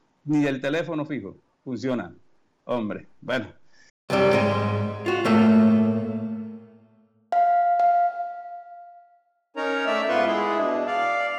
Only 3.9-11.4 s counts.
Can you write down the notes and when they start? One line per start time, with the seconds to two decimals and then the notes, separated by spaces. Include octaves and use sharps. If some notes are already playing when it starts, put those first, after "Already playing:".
4.10 C2 F#2 C3 G3
4.33 G#2 G#3
5.06 F4 F#4
5.25 A2 A3 A#3
7.32 F5
7.80 F5
9.56 C#4 D#4 A#4 C#5 A#5
9.87 A3 D5 E5 E6
10.09 G#2 B3 F4 B4 C6 C#6
10.26 G#3 E4 G#4
10.58 B2 D4
10.87 D5 F5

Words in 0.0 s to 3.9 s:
ni el teléfono fijo funciona. Hombre, bueno.